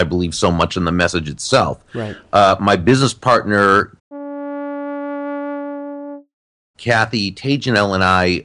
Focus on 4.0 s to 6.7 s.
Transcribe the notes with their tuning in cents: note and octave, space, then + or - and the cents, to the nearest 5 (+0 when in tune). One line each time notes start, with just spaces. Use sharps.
D4 -45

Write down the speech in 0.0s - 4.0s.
believe so much in the message itself. Right. Uh, my business partner